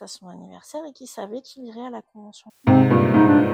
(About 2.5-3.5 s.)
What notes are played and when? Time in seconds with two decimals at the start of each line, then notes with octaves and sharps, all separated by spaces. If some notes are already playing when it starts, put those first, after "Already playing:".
2.67 G#2 C3 C4
2.91 G2 A#2
3.14 G#2 D#4
3.28 D4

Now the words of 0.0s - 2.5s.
à son anniversaire et qui savait qu'il irait à la convention